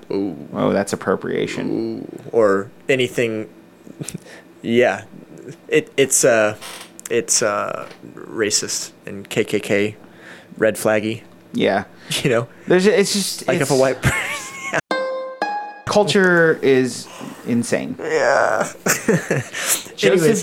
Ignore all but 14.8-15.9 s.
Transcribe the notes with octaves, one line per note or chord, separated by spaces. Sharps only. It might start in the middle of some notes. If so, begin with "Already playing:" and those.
C5
G#5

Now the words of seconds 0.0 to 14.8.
Oh, that's appropriation. Ooh. or anything, yeah, it it's uh it's uh racist and KKK, red flaggy. Yeah. You know, There's it's just like it's, if a white person.